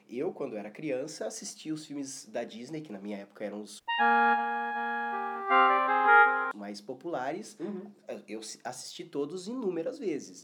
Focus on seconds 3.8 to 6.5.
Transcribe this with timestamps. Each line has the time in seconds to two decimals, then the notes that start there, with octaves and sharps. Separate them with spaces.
3.88 A#5
3.99 A#3 G#5
4.37 A#3
4.74 A#3
5.12 G4
5.50 C4 F5
5.69 D5
5.88 G#4 C5
6.07 A#4
6.26 C4